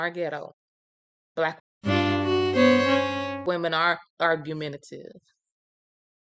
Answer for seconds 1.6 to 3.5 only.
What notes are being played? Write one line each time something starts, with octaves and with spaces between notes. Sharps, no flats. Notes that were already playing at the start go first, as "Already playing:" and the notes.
G2 D4 F4
F#4
B3 C5 C#5
C#4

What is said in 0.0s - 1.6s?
are ghetto. Black